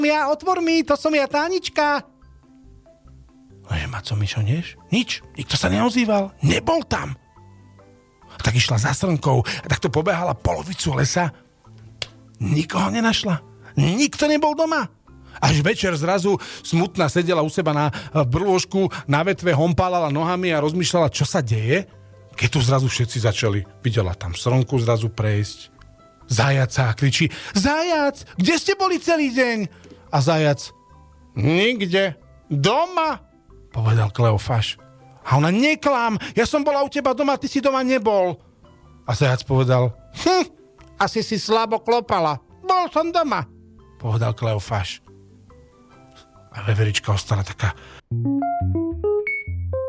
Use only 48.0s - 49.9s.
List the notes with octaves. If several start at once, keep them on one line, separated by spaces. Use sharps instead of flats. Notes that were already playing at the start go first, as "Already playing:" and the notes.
A#2
C#4
F5
F#2
E4
D#2
G#4
C#7
F2
C5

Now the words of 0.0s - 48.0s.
ja, otvor mi, to som ja, Tánička. Lenže Maco Mišo, nieš? Nič, nikto sa neozýval, nebol tam. Tak išla za srnkou a takto pobehala polovicu lesa. Nikoho nenašla. Nikto nebol doma. Až večer zrazu smutná sedela u seba na brložku, na vetve hompálala nohami a rozmýšľala, čo sa deje keď tu zrazu všetci začali, videla tam slnku zrazu prejsť, zajac sa kričí, zajac, kde ste boli celý deň? A zajac, nikde, doma, povedal Kleofáš. A ona, neklám, ja som bola u teba doma, ty si doma nebol. A zajac povedal, hm, asi si slabo klopala, bol som doma, povedal Kleofáš. A veverička ostala taká